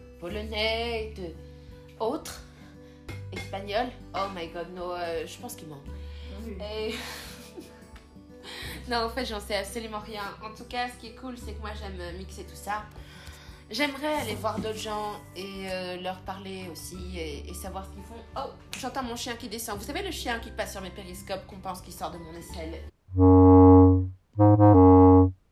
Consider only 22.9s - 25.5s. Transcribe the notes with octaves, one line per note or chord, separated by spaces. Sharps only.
F#2
G#2
G#2
F#2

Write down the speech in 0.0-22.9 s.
Polonais, et de autres, Espagnols. Oh my god, no, euh, je pense. Oui. Et... non, en fait, j'en sais absolument rien. En tout cas, ce qui est cool, c'est que moi, j'aime mixer tout ça. J'aimerais aller voir d'autres gens et euh, leur parler aussi et, et savoir ce qu'ils font. Oh, j'entends mon chien qui descend. Vous savez le chien qui passe sur mes périscopes qu'on pense qu'il sort de mon aisselle?